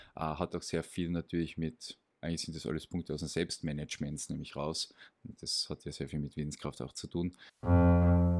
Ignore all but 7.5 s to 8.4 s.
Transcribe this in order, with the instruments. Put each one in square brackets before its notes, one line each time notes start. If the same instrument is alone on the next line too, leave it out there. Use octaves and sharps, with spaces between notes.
[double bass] F2